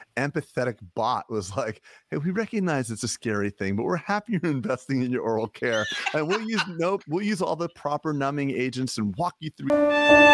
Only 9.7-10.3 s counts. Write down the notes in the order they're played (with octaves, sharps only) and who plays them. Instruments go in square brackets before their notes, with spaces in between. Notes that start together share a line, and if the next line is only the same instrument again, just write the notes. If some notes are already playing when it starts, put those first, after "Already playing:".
Already playing: [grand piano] D4
[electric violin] A5
[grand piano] D4